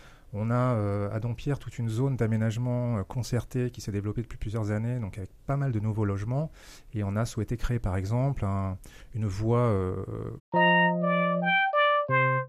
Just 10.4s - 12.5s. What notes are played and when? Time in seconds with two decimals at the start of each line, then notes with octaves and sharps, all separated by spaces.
10.54 F3 D#5 A#5
11.02 D5
11.42 G5
11.73 D5
12.09 C3 C5